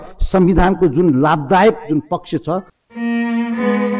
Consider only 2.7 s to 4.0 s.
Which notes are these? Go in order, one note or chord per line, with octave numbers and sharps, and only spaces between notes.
A#3
G#3 B3